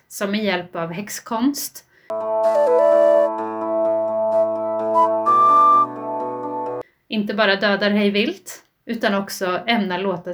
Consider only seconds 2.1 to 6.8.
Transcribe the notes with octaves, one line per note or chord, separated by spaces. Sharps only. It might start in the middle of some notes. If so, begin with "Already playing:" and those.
Already playing: A2 E4
A3
A2 E5
D5
E4 B4
D5
A2
A3
A2
E4
A2
A3
A2 E5
E4
A2
B5
A3
B2 D6
D4
B2
A3
B2
D4
B2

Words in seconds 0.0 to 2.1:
som med hjälp av häxkonst